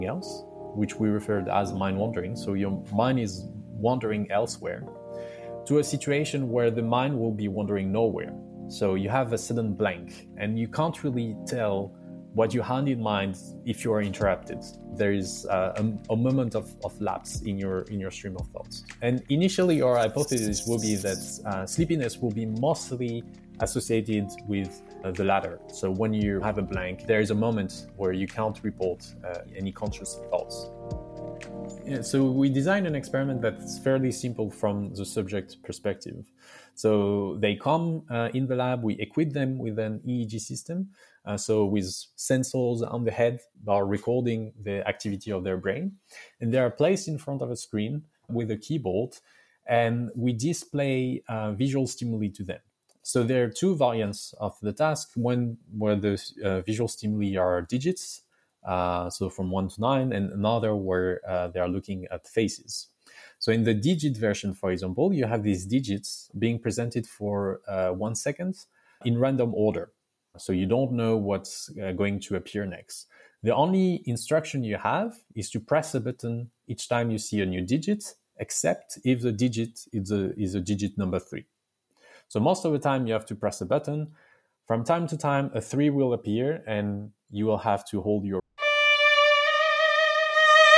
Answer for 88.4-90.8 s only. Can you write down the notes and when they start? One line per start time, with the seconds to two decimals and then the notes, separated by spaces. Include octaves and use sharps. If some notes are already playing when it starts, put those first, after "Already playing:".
88.60 D5
89.46 D#5
90.32 D#5